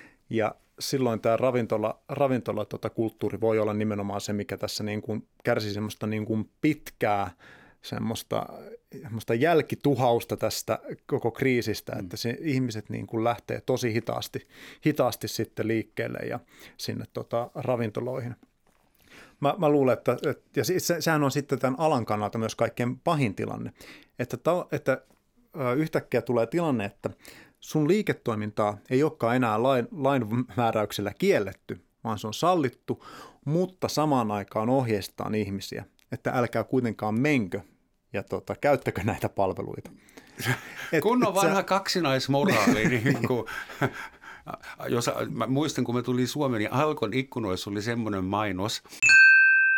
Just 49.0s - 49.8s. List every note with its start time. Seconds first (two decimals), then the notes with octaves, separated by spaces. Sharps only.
49.03 E7
49.06 D#7
49.09 G6